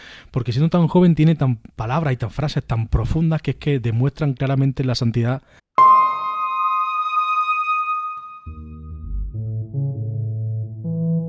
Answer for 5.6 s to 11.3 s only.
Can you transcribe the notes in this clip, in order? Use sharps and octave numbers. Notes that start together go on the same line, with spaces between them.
C6 D#6
D#2
G1
A2
C#3
A2
E3